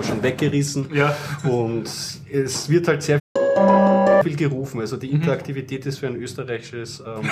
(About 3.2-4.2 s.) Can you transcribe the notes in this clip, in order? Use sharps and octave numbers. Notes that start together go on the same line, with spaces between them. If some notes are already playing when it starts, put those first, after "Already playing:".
C#5
G3
B5
C#5
D5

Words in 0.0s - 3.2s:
schon weggerissen. Ja. Und es wird halt sehr